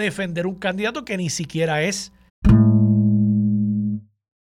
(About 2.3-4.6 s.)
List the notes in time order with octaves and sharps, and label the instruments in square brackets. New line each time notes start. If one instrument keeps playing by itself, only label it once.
[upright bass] A2 G#3